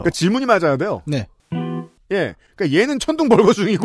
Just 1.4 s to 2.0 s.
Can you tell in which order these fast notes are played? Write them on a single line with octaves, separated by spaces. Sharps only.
E3 B3 G4 F4